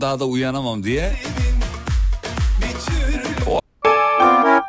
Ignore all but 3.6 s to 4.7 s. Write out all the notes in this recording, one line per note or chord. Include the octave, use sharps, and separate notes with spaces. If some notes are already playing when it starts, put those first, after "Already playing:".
A4 D5 G#5
B3 C4 F4 G5 D6
C#4 E4 A#4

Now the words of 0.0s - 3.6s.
daha da uyanamam diye. O